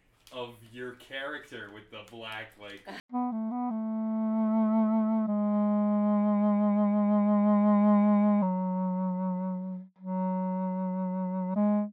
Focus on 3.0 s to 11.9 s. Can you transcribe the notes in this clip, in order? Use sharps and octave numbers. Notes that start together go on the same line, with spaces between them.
B3
A3
B3
A3
G#3
F#3
F#3
G#3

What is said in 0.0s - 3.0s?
of your character with the black like